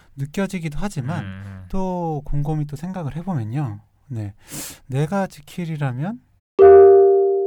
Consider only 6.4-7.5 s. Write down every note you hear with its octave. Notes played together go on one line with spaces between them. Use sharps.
G4 A#4 F5